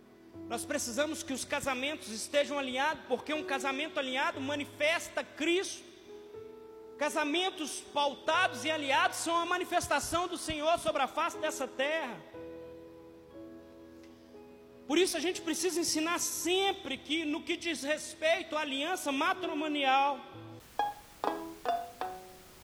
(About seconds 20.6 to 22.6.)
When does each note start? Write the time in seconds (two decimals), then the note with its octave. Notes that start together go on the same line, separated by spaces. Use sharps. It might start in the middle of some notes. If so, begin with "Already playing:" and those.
20.79 G#5
21.24 G#3 E4
21.65 B3 F5
22.01 F#3